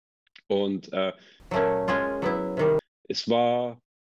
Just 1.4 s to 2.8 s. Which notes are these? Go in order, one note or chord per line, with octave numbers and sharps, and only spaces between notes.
A#2 F#3 A3 C#4
G#3 C#4 F4 G#4
F#3 B3 E4
C3 D#3 G3